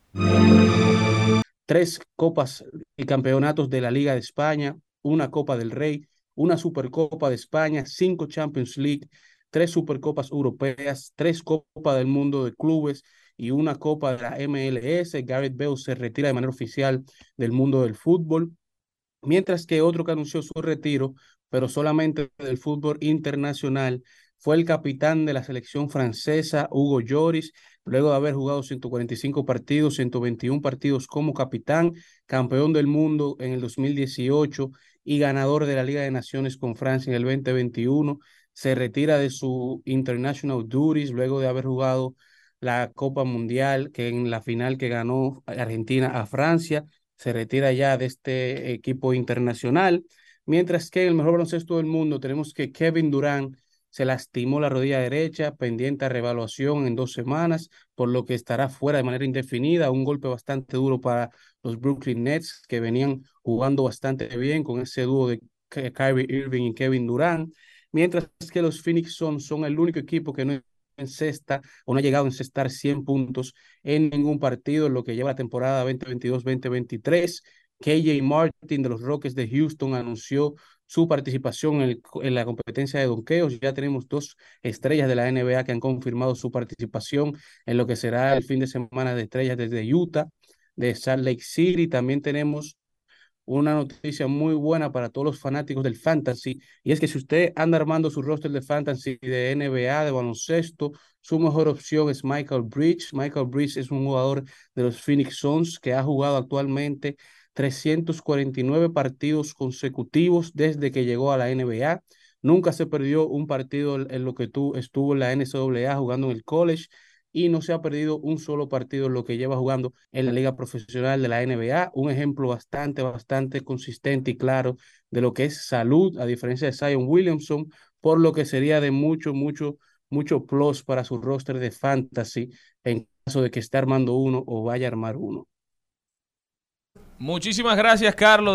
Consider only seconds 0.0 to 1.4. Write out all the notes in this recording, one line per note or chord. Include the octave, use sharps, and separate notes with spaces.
G2 F3 A3 D#6
A2 A3 D6
A3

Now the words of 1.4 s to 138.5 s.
tres copas y campeonatos de la Liga de España, una Copa del Rey, una Supercopa de España, cinco Champions League, tres Supercopas Europeas, tres Copas del Mundo de Clubes y una Copa de la MLS. Gareth Bale se retira de manera oficial del mundo del fútbol. mientras que otro que anunció su retiro, pero solamente del fútbol internacional, fue el capitán de la selección francesa, Hugo Lloris, luego de haber jugado 145 partidos, 121 partidos como capitán, campeón del mundo en el 2018 y ganador de la Liga de Naciones con Francia en el 2021. Se retira de su International Duties luego de haber jugado la Copa Mundial, que en la final que ganó Argentina a Francia, se retira ya de este equipo internacional. Mientras que en el mejor baloncesto del mundo tenemos que Kevin Durant se lastimó la rodilla derecha, pendiente a revaluación en dos semanas, por lo que estará fuera de manera indefinida. Un golpe bastante duro para los Brooklyn Nets, que venían jugando bastante bien con ese dúo de Ky- Kyrie Irving y Kevin Durant. Mientras que los Phoenix Suns son el único equipo que no encesta o no ha llegado a encestar 100 puntos en ningún partido en lo que lleva la temporada 2022-2023. KJ Martin de los Rockets de Houston anunció su participación en, el- en la competencia de donqueos. Ya tenemos dos estrellas de la NBA que han confirmado su participación en lo que será el fin de semana de estrellas desde Utah, de Salt Lake City. También tenemos una noticia muy buena para todos los fanáticos del fantasy, y es que si usted anda armando su roster de fantasy de NBA, de baloncesto, su mejor opción es Michael Bridge. Michael Bridge es un jugador de los Phoenix Suns que ha jugado actualmente 349 partidos consecutivos desde que llegó a la NBA. Nunca se perdió un partido en lo que tú estuvo en la NCAA jugando en el college y no se ha perdido un solo partido en lo que lleva jugando en la liga profesional de la NBA. Un ejemplo bastante, bastante consistente y claro de lo que es salud, a diferencia de Zion Williamson, por lo que sería de mucho, mucho, mucho plus para su roster de fantasy en caso de que esté armando uno o vaya a armar uno. Muchísimas gracias, Carlos.